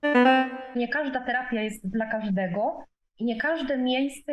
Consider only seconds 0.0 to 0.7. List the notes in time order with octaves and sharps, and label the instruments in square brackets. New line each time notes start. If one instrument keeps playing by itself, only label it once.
[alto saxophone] D4
B3
C4